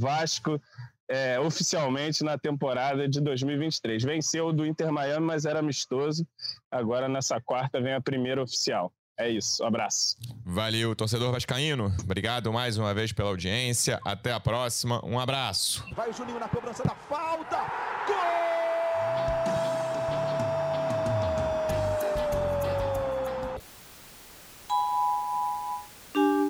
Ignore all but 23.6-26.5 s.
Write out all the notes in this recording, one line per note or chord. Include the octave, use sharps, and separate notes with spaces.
G#5 B5
D4 G4 G#5